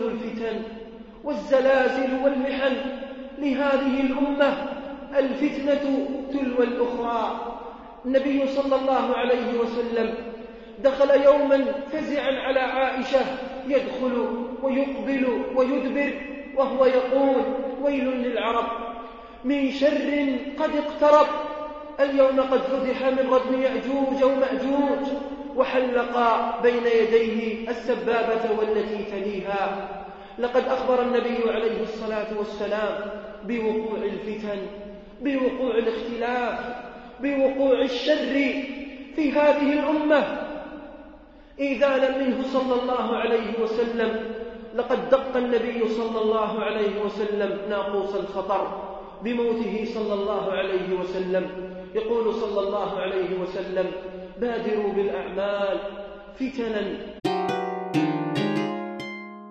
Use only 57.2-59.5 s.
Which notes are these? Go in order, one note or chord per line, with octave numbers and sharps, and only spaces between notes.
F#3 F4 G4 D#5
B4
D#3 F3 D4
G#3 G4 C#5 A#5
F4 G#4
C6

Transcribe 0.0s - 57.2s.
الفتن والزلازل والمحن لهذه الأمة الفتنة تلو الأخرى. النبي صلى الله عليه وسلم دخل يوما فزعا على عائشة يدخل ويقبل ويدبر وهو يقول ويل للعرب من شر قد اقترب اليوم قد فتح من ردم يأجوج ومأجوج وحلق بين يديه السبابة والتي تليها لقد أخبر النبي عليه الصلاة والسلام بوقوع الفتن بوقوع الاختلاف بوقوع الشر في هذه الأمة. إيذانا منه صلى الله عليه وسلم لقد دق النبي صلى الله عليه وسلم ناقوس الخطر بموته صلى الله عليه وسلم. يقول صلى الله عليه وسلم بادروا بالأعمال فتنا